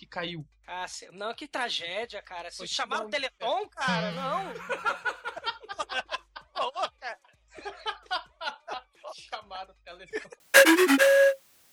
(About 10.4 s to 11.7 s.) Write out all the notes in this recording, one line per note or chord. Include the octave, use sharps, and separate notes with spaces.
C#5
E4
F#4
C#4
C#5